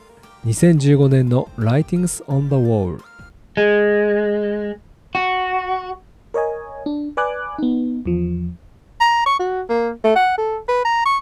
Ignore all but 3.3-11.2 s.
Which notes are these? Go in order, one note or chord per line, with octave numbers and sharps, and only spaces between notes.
G#3
F#4
A#4 C#5 D#5 G#5
D4
B4 D5 G#5 D6 F#6
B3 D#4
E2 F3
A#5
C#6
F#4
A#3
A3
F#5
A4
B4
A#5
C#6